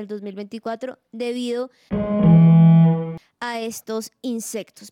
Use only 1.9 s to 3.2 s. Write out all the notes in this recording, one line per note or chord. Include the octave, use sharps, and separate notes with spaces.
G#3
E3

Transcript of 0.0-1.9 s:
el 2024 debido